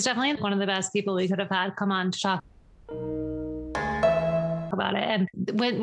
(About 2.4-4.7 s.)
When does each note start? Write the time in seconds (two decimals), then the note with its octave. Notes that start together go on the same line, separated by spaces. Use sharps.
2.89 B1 D#4 A#4
3.75 D2 G#3 A6
4.03 E3 E5